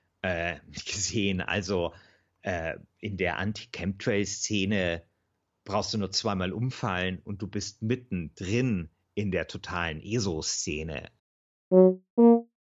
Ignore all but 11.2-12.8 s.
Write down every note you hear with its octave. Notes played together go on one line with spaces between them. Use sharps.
F#3
A#3